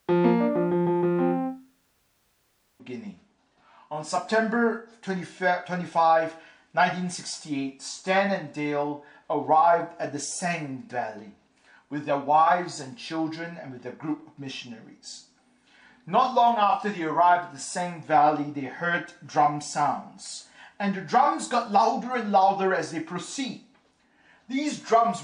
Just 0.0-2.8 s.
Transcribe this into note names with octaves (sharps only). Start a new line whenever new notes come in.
F3
A#3
D4
F3
F3
F3
F3
C4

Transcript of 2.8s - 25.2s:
Guinea. On September 25, 1968, Stan and Dale arrived at the Seng Valley with their wives and children and with a group of missionaries. Not long after they arrived at the Seng Valley, they heard drum sounds, and the drums got louder and louder as they proceed. These drums